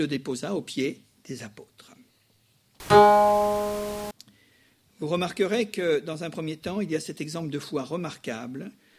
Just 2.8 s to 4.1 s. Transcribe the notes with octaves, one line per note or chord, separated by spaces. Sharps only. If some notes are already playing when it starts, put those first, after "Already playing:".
G#3